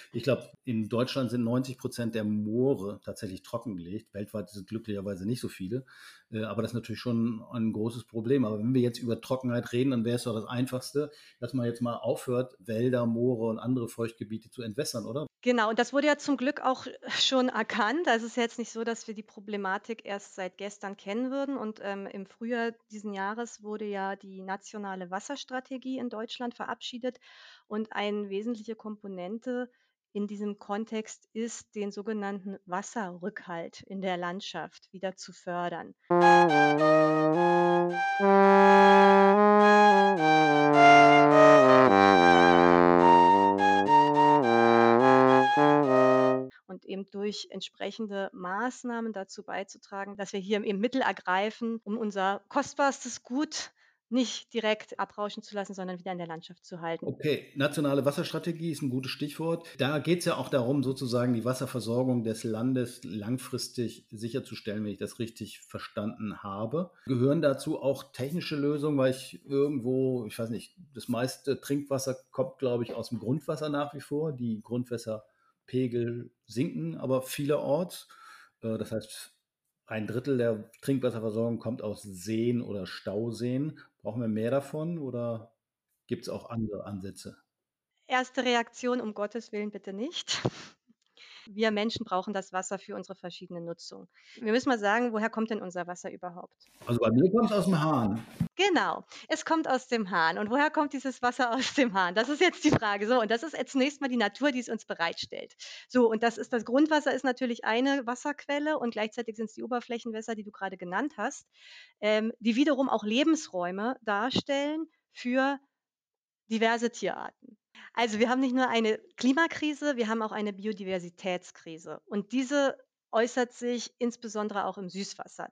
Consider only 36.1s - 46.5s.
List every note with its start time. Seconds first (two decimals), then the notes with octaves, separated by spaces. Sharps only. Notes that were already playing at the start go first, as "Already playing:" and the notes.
Already playing: F3
36.22 G#5
36.50 D3 G5
36.79 D#3 D#5
37.35 F3 G#5
37.92 G5
38.21 G3
38.49 G#5
39.35 G#3
39.62 G#5
39.91 G3
40.19 D#3 G5
40.48 D3
40.76 F5
41.33 D#5
41.62 C3
41.89 G2 G5
42.17 F2
43.02 A#5
43.31 G2
43.59 G#5
43.88 D3 A#5
44.16 A#5
44.44 A#2 G5
45.01 C3 G#5
45.29 G#5
45.57 D3
45.86 C3 D#5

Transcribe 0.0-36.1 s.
Ich glaube, in Deutschland sind 90 Prozent der Moore tatsächlich trockengelegt. Weltweit sind glücklicherweise nicht so viele, äh, aber das ist natürlich schon ein großes Problem. Aber wenn wir jetzt über Trockenheit reden, dann wäre es doch das Einfachste, dass man jetzt mal aufhört, Wälder, Moore und andere Feuchtgebiete zu entwässern, oder? Genau, und das wurde ja zum Glück auch schon erkannt. Also es ist jetzt nicht so, dass wir die Problematik erst seit gestern kennen würden. Und ähm, im Frühjahr diesen Jahres wurde ja die nationale Wasserstrategie in Deutschland verabschiedet. Und eine wesentliche Komponente in diesem Kontext ist, den sogenannten Wasserrückhalt in der Landschaft wieder zu fördern